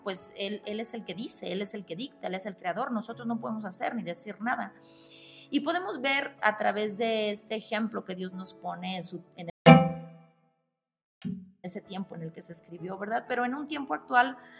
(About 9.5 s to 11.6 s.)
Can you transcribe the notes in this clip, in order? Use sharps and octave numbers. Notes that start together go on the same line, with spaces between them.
E3 C4 D6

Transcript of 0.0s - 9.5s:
pues Él, él es el que dice, Él es el que dicta, Él es el creador, nosotros no podemos hacer ni decir nada. Y podemos ver a través de este ejemplo que Dios nos pone en, su, en